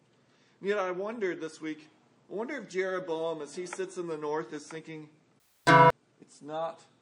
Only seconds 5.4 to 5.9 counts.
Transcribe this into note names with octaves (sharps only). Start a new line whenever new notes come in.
C#3 E3